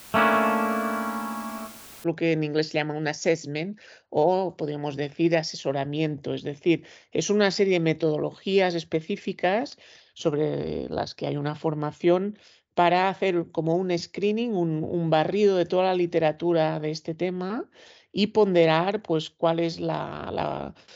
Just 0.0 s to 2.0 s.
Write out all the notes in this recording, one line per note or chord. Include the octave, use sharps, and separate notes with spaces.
A3 A#3 C#4 D4 E4